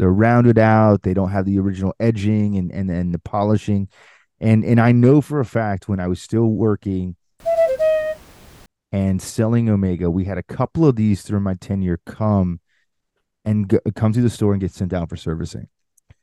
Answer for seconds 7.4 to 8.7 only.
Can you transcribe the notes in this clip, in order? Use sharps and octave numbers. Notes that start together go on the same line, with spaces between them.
E5
E5
C5
D#5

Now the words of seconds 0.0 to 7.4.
They're rounded out. They don't have the original edging and and and the polishing. And and I know for a fact when I was still working